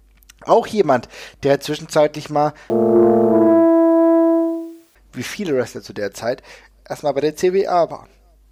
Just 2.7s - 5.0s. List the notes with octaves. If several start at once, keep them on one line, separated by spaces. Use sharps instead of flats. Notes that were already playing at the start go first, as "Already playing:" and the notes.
Already playing: A#2 A3
F4
E4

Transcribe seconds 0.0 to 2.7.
Auch jemand, der zwischenzeitlich mal,